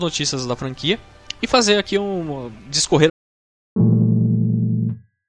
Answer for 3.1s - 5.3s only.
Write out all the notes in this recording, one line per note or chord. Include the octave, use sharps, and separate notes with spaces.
A#2 E3 F3 G3 A3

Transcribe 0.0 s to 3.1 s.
notícias da franquia. E fazer aqui um. discorrer